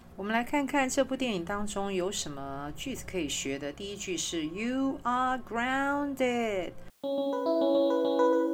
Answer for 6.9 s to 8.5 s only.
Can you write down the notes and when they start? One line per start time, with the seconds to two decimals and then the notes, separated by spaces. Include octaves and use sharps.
7.04 C#4
7.18 C#4
7.33 B4
7.46 E4
7.61 C#4
7.75 C#4
7.90 B4
8.05 C#4
8.19 B4
8.33 B4